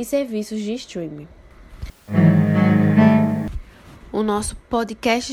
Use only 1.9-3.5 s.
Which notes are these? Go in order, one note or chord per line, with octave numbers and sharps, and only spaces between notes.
G#2 D#3 E3 F#3
F#3 G#3
G3 A3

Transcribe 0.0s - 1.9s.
serviços de streaming.